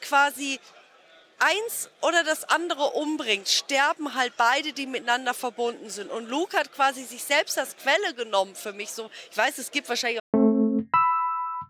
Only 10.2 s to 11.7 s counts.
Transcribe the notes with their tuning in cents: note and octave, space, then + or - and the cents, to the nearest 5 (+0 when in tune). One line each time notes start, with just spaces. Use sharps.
A3 +0 C4 +30
B5 +10 E6 +0